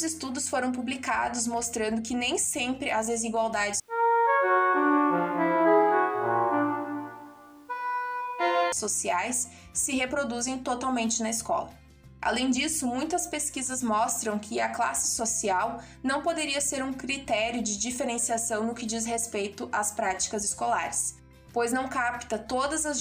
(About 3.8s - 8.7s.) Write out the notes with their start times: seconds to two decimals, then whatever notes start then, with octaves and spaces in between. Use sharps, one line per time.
3.90 A#4
4.27 C#5
4.43 F#4
4.75 D4
5.11 F3
5.38 E4
5.65 G#4
5.90 F#4
6.17 A#2
6.51 D4
7.69 B4
8.40 F4 C5 F5 A#5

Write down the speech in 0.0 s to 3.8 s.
estudos foram publicados mostrando que nem sempre as desigualdades